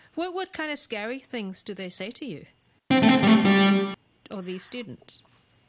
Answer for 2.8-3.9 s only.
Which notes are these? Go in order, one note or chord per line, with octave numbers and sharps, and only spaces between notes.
C4
A3
C4
G3
A3
G3